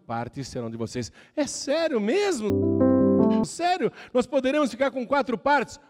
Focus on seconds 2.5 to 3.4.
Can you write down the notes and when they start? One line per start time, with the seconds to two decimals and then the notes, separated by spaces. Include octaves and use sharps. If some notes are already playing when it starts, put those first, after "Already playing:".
Already playing: G2 G3 C4
2.62 E4
2.80 C4
3.00 G3
3.19 A3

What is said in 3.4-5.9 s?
Sério? Nós poderemos ficar com quatro partes?